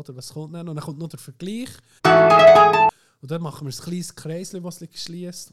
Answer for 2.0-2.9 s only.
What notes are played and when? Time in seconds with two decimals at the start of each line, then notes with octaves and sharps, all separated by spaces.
2.04 G#2 E3 A3 F#4 F#5
2.30 G#4 G#5
2.39 E5
2.47 F#5
2.55 G#4 G#5
2.73 A5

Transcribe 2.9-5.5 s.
Und dann machen wir ein kleines Kreisel, das sich schließt.